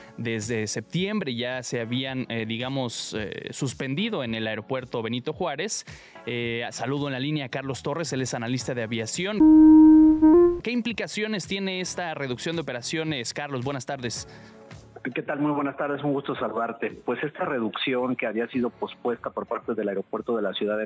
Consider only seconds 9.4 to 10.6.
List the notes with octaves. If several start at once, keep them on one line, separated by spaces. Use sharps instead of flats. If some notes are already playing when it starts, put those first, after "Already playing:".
Already playing: D#4
D#4
F4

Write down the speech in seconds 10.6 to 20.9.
¿Qué implicaciones tiene esta reducción de operaciones? Carlos, buenas tardes. ¿Qué tal? Muy buenas tardes, un gusto saludarte. Pues esta reducción que había sido pospuesta por parte del aeropuerto de la Ciudad de